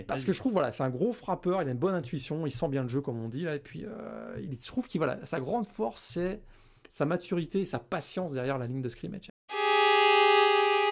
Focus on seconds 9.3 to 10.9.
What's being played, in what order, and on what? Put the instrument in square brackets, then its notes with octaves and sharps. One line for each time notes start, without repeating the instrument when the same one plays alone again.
[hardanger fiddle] G4 G#4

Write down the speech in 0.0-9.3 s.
Parce que je trouve, voilà, c'est un gros frappeur, il a une bonne intuition, il sent bien le jeu, comme on dit, là, et puis euh, il, je trouve qu'il, voilà, sa grande force, c'est sa maturité et sa patience derrière la ligne de scrimmage.